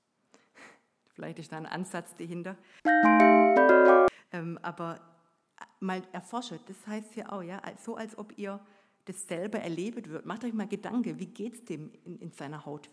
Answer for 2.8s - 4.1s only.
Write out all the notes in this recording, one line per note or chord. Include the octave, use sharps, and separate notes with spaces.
D#4 F5 G6 A#6
A3 D#4 G#5 C6 D7
G4 E5 F5 C#7
C4 A4 D5 B5 G6
F#4 C#5 D#5 F6
F#4 C#5 F5 G5 D6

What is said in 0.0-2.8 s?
Vielleicht ist da ein Ansatz dahinter,